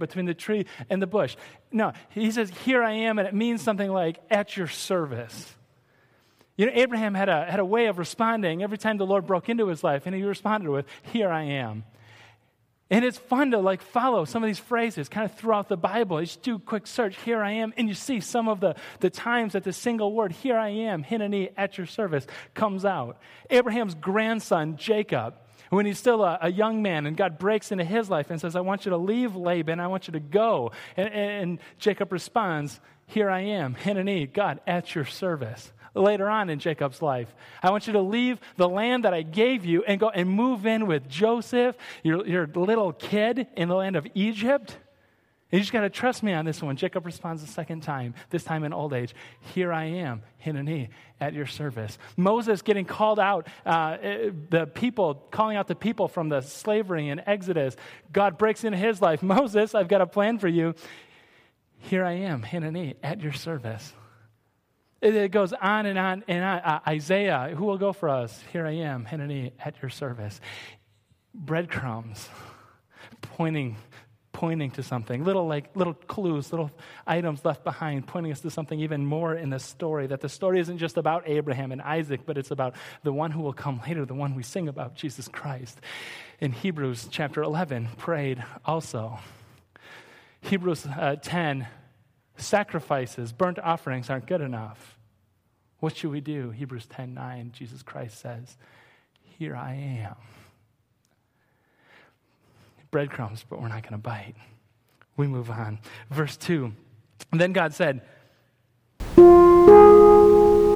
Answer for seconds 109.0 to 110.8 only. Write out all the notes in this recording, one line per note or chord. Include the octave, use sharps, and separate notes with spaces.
F4
G#4